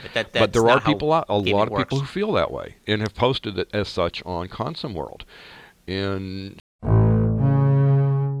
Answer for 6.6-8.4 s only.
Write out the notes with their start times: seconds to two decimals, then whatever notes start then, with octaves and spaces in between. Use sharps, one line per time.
6.84 A1
7.38 C#3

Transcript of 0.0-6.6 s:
of it. That, but there are people out, a lot of people who feel that way and have posted it as such on ConsimWorld. And